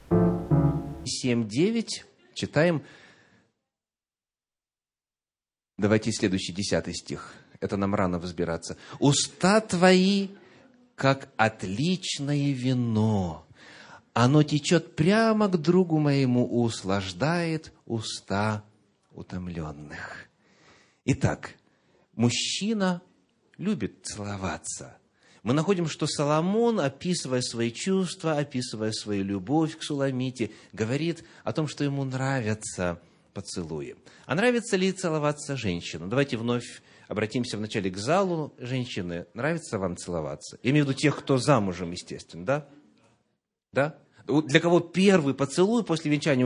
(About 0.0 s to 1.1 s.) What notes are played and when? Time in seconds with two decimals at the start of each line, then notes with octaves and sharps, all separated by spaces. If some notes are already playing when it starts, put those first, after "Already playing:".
0.11 A#1 A2 F3 A3
0.51 D2 C#3 E3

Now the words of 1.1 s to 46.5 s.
7.9. Читаем. Давайте следующий, десятый стих. Это нам рано взбираться. «Уста твои, как отличное вино, оно течет прямо к другу моему, услаждает уста утомленных». Итак, мужчина любит целоваться. Мы находим, что Соломон, описывая свои чувства, описывая свою любовь к Суламите, говорит о том, что ему нравятся поцелуи. А нравится ли целоваться женщинам? Давайте вновь обратимся вначале к залу. Женщины, нравится вам целоваться? Я имею в виду тех, кто замужем, естественно, да? Да? Для кого первый поцелуй после венчания